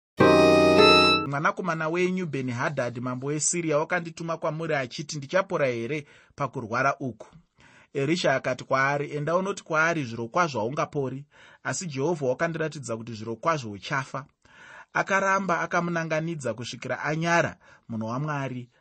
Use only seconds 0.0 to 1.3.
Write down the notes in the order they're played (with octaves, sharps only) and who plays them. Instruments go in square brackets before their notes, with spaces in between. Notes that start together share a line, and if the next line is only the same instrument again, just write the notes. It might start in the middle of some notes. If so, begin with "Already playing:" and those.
[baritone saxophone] F#2 [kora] D#3 C4 G4 [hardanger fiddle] D#5
[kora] G#4 A4 [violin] E6